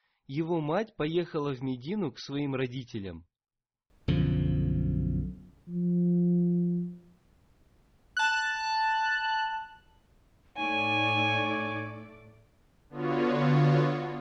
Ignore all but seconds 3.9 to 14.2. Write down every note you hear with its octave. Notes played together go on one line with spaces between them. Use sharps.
B1 F#2 D3 F3
F3
A5 F#6
A2 A3 D#4 C#5 D5 G#5
D3 B3 F4 F#4 C#5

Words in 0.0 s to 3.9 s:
его мать поехала в Медину к своим родителям.